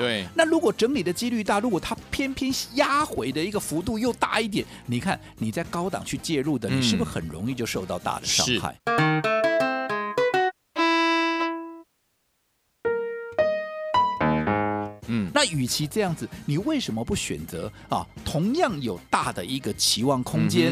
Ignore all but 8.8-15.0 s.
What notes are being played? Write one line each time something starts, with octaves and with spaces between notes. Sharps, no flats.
A#3
D#3
A3
E4
C4
G#3
B4
F#4
E4
A#4
D#5
B5
D#2
G#2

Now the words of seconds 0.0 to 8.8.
对。那如果整理的几率大，如果它偏偏压回的一个幅度又大一点，你看你在高档去介入的，你是不是很容易就受到大的伤害？